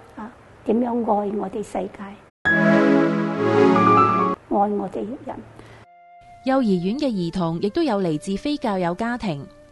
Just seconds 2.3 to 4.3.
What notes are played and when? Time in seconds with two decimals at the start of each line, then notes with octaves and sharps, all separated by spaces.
2.45 E3 G#3 C#4 E4 G#6
3.32 A2 F#3 C#4 G#4
3.76 D6
3.86 D6
3.97 E6
4.09 D6
4.19 C#6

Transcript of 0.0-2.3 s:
啊點樣愛我哋世界，愛